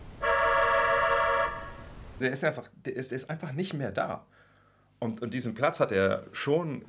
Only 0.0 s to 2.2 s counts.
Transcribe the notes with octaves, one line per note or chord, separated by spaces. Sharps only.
A#4 C#5 D5 E5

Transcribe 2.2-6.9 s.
Der ist einfach, der ist, der ist einfach nicht mehr da. Und, und diesen Platz hat er schon